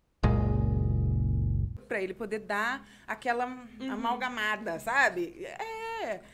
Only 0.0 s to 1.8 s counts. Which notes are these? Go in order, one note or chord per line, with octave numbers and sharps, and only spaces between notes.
F#1 C#2 A#2 G#3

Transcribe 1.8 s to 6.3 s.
Pra ele poder dar aquela Uhum. amalgamada, sabe? É.